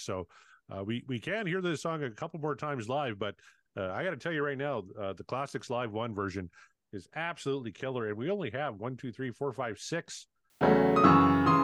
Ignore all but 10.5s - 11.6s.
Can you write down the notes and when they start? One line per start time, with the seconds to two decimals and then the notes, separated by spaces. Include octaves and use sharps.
10.61 E2 C#3 F#3 A3
10.96 D#6
11.04 F#2 C#3 E3 C#6 E6
11.46 C#3 E3 C6 D#6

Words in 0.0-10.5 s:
So uh, we we can hear this song a couple more times live. But uh, I got to tell you right now, uh, the Classics Live One version is absolutely killer. And we only have one, two, three, four, five, six